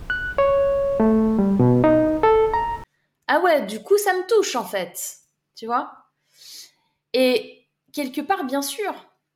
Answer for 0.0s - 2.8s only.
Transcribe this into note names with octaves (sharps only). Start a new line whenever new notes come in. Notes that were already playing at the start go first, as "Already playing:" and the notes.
F#6
C#5
A3
G3
B2
D#4
A4
A#5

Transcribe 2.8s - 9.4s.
ah ouais, du coup, ça me touche en fait. Tu vois? Et quelque part, bien sûr,